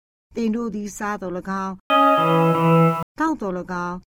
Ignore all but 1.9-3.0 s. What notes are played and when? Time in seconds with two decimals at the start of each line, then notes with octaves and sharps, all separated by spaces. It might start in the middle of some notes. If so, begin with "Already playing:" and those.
Already playing: C#4 D#5
2.18 E3
2.55 E3